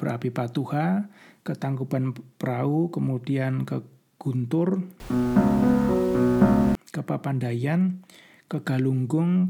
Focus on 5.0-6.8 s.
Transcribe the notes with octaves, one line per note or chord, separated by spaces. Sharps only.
B2
C#2
B3
F#3
B2
C#2